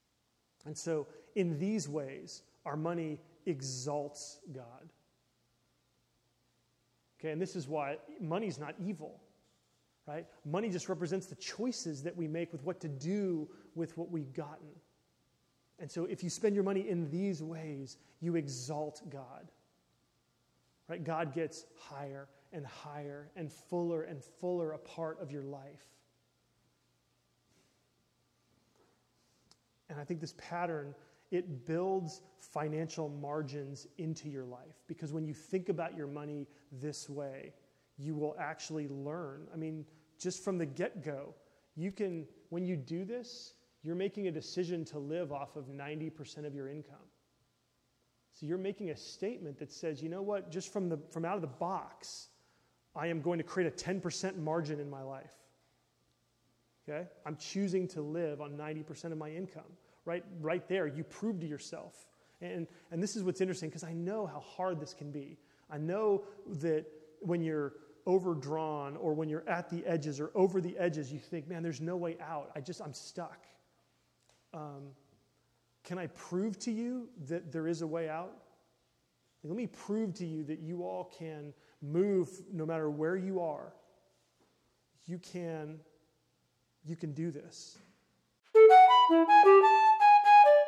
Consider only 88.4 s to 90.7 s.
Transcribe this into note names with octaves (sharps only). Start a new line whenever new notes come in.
A4
F#5
B5
E4
G#5
G4
A5
G#5
G#5
D5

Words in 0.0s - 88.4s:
And so, in these ways, our money exalts God. Okay, and this is why money's not evil right? Money just represents the choices that we make with what to do with what we've gotten. And so if you spend your money in these ways, you exalt God. Right? God gets higher and higher and fuller and fuller a part of your life. And I think this pattern it builds financial margins into your life because when you think about your money this way, you will actually learn. I mean, just from the get go, you can, when you do this, you're making a decision to live off of 90% of your income. So you're making a statement that says, you know what, just from, the, from out of the box, I am going to create a 10% margin in my life. Okay? I'm choosing to live on 90% of my income. Right, right there, you prove to yourself. And, and this is what's interesting because I know how hard this can be. I know that when you're overdrawn or when you're at the edges or over the edges, you think, man, there's no way out. I just, I'm stuck. Um, can I prove to you that there is a way out? Let me prove to you that you all can move no matter where you are. You can, you can do this.